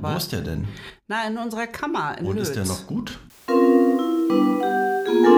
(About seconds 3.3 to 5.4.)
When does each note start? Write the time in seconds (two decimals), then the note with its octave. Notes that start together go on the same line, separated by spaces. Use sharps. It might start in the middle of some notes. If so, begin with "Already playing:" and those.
3.48 C4 C#4 F4 A#4 B4 F5
3.99 E4
4.30 G3 B3 D4 B4
4.60 G4 F#5
5.06 A#3 B3 F4 G#4
5.23 C4 D4 F4 A4 A#4 G#5